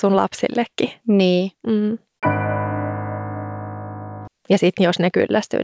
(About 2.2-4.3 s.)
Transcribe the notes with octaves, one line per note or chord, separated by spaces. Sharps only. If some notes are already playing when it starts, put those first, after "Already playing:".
G#1 D4 D#5 B5 F#6 D7